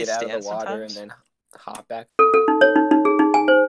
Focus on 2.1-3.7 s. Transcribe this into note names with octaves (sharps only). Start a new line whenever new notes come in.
A4
A4
D#4
C#5
D#4
D#4
G#4
D#4
G#5
C5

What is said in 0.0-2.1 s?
get out of stand the water sometimes? and then hop back